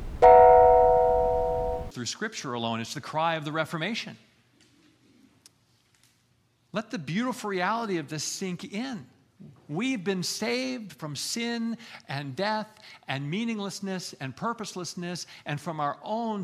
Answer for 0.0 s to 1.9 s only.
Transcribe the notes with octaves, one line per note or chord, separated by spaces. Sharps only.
B4 E5 F#5 A#5